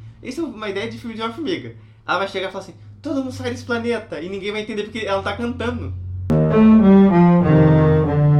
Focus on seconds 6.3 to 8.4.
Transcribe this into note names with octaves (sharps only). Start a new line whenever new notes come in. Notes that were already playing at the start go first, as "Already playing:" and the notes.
Already playing: D#2
A3
G3
F3
F2 C3 D#3
D3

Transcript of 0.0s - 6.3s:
Isso é uma ideia de filme de uma formiga. Ela vai chegar e falar assim: todo mundo sai desse planeta e ninguém vai entender porque ela tá cantando.